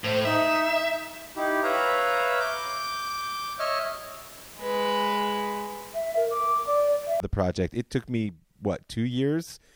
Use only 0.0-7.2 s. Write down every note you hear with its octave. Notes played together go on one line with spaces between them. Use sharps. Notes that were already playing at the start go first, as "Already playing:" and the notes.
A2 C5
D#4 E5
D#4 E4 G4
B4 C#5 E5 F5 A#5
D6 G6
C#5 D#5 E5 F6
G#3 B4
E5
A#4
D6
D5
E5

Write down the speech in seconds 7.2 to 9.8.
the project, it took me what two years